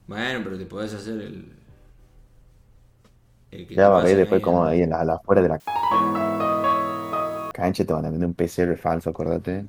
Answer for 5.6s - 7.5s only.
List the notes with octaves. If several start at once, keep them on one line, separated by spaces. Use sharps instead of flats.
G#5
A#5
B5
G#2 E3 B3 C#5 C#6
E5 E6
D#5 D#6
C#5 C#6
D#5 D#6